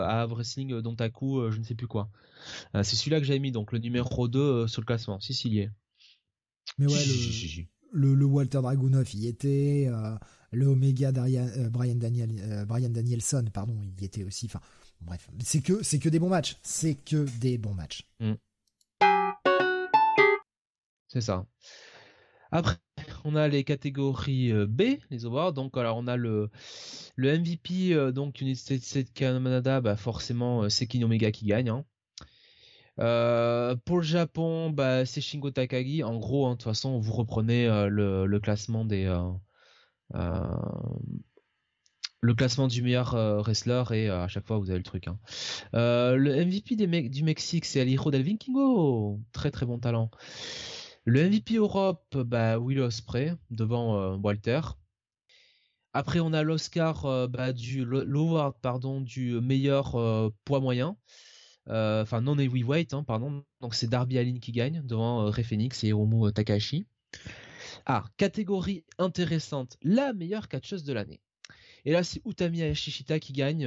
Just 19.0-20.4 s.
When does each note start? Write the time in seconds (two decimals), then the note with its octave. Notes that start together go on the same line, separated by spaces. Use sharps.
19.01 F#3 G4 G#5
19.45 F#4 C#5
19.60 F#4
19.94 A5
20.18 G4 G#4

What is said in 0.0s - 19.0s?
à Wrestling euh, Dontaku euh, je ne sais plus quoi. c'est celui-là que j'avais mis donc le numéro 2 sur le classement. Si si il y est. Mais ouais le le, Walter Dragunov y était, euh, le Omega euh, Brian euh, Brian Danielson, pardon, il y était aussi. Enfin, bref, c'est que c'est que des bons matchs, c'est que des bons matchs. Mm.